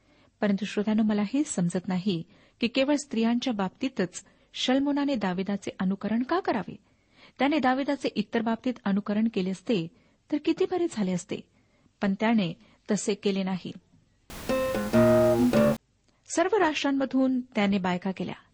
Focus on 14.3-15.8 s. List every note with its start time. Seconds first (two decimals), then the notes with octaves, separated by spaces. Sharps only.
14.49 C4
14.74 G#2
14.93 A#2 D#5
15.39 B3
15.53 D2 C#3 D5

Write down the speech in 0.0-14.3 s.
परंतु श्रोत्यानं मला हे समजत नाही की केवळ स्त्रियांच्या बाबतीतच शल्मोनाने दाविदाचे अनुकरण का करावे? त्याने दाविदाचे इतर बाबतीत अनुकरण केले असते तर किती बरे झाले असते. पण त्याने तसे केले नाही.